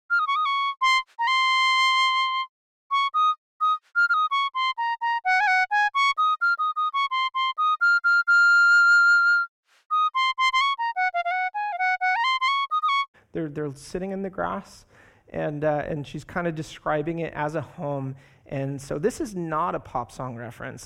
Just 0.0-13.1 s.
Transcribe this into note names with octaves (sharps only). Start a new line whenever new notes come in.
F6
D#6
C#6
D#6
C#6
C6
A#5
C6
C#6
D#6
D#6
F6
F6
D#6
C#6
C6
A#5
A#5
F#5
G#5
F#5
G#5
C#6
D#6
F6
D#6
D#6
C#6
C6
C6
D#6
F6
F6
F6
D#6
C6
C6
C6
C#6
A#5
F#5
F5
F5
F#5
G#5
F5
F#5
F#5
A#5
C6
C6
C#6
D#6
D#6
C#6